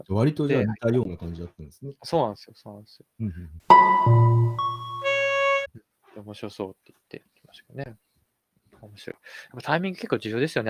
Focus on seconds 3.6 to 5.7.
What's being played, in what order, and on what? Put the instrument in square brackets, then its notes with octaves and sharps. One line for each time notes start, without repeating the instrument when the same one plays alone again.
[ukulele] B5
[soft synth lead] A#2
C#6
[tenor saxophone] C#5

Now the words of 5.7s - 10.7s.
面白そうって言ってきましたけどね。面白い。やっぱタイミング結構重要ですよね。